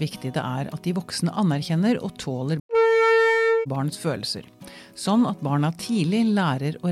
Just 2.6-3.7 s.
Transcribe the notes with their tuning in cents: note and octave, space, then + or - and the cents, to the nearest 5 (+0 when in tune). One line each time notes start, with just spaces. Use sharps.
A4 +45